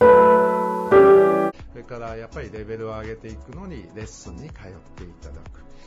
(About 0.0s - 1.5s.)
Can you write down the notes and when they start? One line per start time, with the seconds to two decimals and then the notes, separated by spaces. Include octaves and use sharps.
0.01 F#3 A3 E4 A4 B4
0.91 E3 G3 C#4 G4